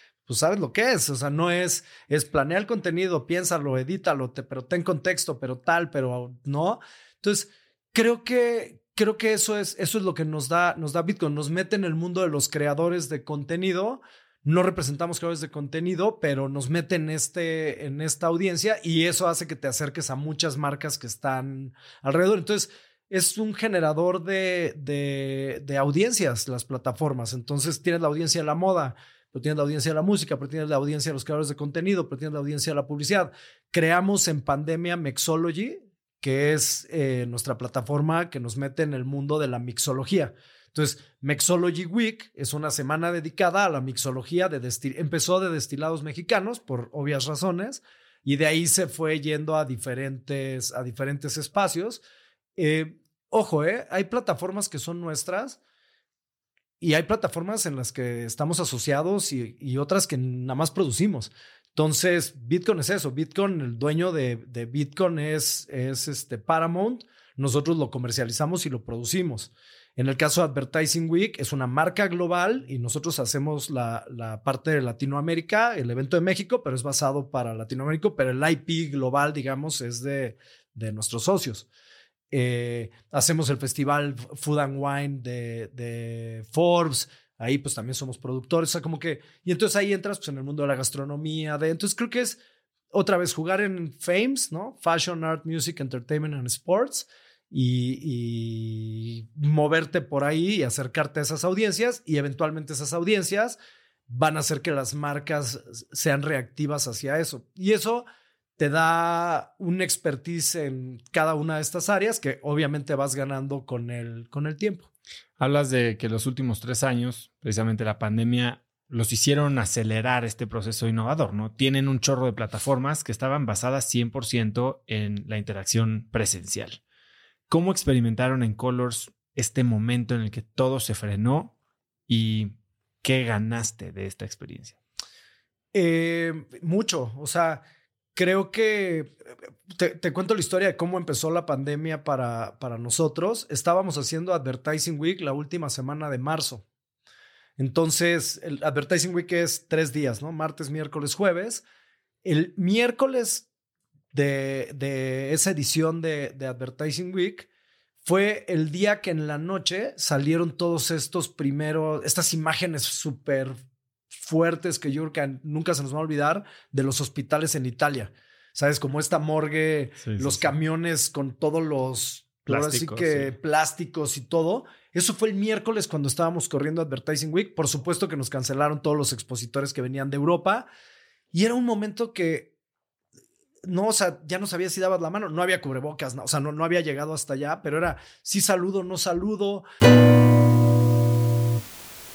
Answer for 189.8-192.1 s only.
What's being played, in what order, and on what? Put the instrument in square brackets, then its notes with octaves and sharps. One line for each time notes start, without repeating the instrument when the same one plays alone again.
[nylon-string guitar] A#2 B3 D#4 B4 D5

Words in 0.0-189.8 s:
pues sabes lo que es. O sea, no es, es planear el contenido, piénsalo, edítalo, te, pero ten contexto, pero tal, pero no. Entonces, creo que, creo que eso es, eso es lo que nos da, nos da Bitcoin. Nos mete en el mundo de los creadores de contenido. No representamos creadores de contenido, pero nos mete en, este, en esta audiencia y eso hace que te acerques a muchas marcas que están alrededor. Entonces, es un generador de, de, de audiencias, las plataformas. Entonces, tienes la audiencia de la moda, pero tienes la audiencia de la música, pero tienes la audiencia de los creadores de contenido, pero tienes la audiencia de la publicidad. Creamos en pandemia Mixology, que es eh, nuestra plataforma que nos mete en el mundo de la mixología. Entonces, Mixology Week es una semana dedicada a la mixología de destil empezó de destilados mexicanos por obvias razones y de ahí se fue yendo a diferentes a diferentes espacios. Eh, ojo, eh, hay plataformas que son nuestras y hay plataformas en las que estamos asociados y, otras que nada más producimos. Entonces, Bitcoin es eso. Bitcoin, el dueño de, Bitcoin es, es este Paramount. Nosotros lo comercializamos y lo producimos. En el caso de Advertising Week, es una marca global y nosotros hacemos la, la, parte de Latinoamérica, el evento de México, pero es basado para Latinoamérica, pero el IP global, digamos, es de, de nuestros socios. Eh, hacemos el festival Food and Wine de, de Forbes, ahí pues también somos productores, o sea, como que, y entonces ahí entras pues en el mundo de la gastronomía, de, entonces creo que es otra vez jugar en Fames, ¿no? Fashion, Art, Music, Entertainment and Sports y, moverte por ahí y acercarte a esas audiencias y eventualmente esas audiencias van a hacer que las marcas sean reactivas hacia eso. Y eso te da un expertise en cada una de estas áreas que obviamente vas ganando con el, con el tiempo. Hablas de que los últimos tres años, precisamente la pandemia, los hicieron acelerar este proceso innovador, ¿no? Tienen un chorro de plataformas que estaban basadas 100% en la interacción presencial. ¿Cómo experimentaron en Colors este momento en el que todo se frenó y qué ganaste de esta experiencia? Eh, mucho, o sea, creo que te, cuento la historia de cómo empezó la pandemia para, para nosotros. Estábamos haciendo Advertising Week la última semana de marzo. Entonces, Advertising Week es tres días, ¿no? Martes, miércoles, jueves. El miércoles de, de esa edición de, de Advertising Week fue el día que en la noche salieron todos estos primeros, estas imágenes súper fuertes que yo creo que nunca se nos va a olvidar de los hospitales en Italia. ¿Sabes? Como esta morgue, los camiones con todos los plásticos, que plásticos y todo. Eso fue el miércoles cuando estábamos corriendo Advertising Week. Por supuesto que nos cancelaron todos los expositores que venían de Europa. Y era un momento que no, o sea, ya no sabía si dabas la mano, no había cubrebocas, no, o sea, no, no había llegado hasta allá, pero era sí saludo, no saludo,